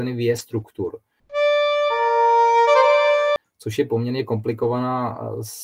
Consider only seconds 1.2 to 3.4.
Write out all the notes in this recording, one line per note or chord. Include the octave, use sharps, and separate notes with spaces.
D5
A#4
D5
C5
D5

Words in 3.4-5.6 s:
což je poměrně komplikovaná,